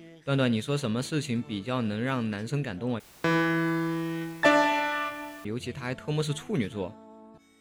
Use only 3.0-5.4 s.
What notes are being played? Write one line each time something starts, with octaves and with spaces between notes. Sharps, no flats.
E3
D4 D5 E5 A5 A6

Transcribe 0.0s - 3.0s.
段段，你说什么事情比较能让男生感动啊？